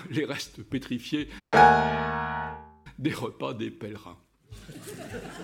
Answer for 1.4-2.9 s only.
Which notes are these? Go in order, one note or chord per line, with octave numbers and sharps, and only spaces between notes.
D#2 A3 A#4 F#5 G#5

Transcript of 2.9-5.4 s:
des repas des pèlerins.